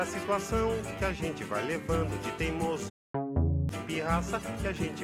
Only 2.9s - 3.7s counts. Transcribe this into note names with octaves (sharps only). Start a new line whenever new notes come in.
C#3
E2